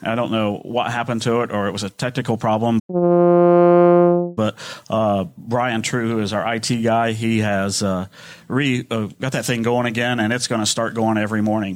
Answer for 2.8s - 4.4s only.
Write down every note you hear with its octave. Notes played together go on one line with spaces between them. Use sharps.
F3